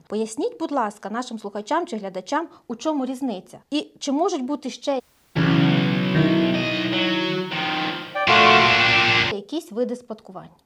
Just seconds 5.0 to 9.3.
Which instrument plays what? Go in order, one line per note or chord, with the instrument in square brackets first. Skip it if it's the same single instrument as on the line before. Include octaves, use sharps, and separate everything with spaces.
[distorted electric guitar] B1 [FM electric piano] C#3 E3
[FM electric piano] D#3 D#4 E4
[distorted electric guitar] B1 D#5
F#3
D#3 F3
[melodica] D5 G5
[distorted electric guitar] A#2 D4 [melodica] A3 F4 F#4
[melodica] G5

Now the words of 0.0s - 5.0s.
Поясніть, будь ласка, нашим слухачам чи глядачам, у чому різниця, і чи можуть бути ще